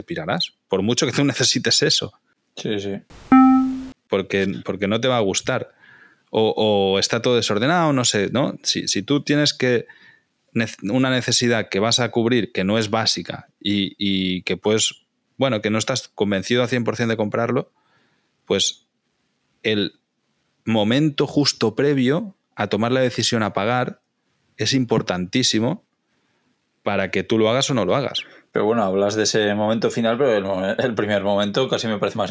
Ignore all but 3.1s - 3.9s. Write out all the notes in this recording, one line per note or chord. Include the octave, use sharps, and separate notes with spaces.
C4